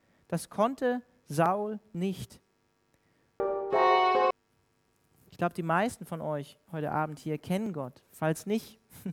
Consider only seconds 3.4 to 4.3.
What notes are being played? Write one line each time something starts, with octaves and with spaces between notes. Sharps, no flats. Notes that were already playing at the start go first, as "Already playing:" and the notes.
Already playing: G4 A#4 D5
F#4 G#4 C5 E5 G5 A#5
G#4 C5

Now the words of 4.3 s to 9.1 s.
Ich glaube, die meisten von euch heute Abend hier kennen Gott. Falls nicht,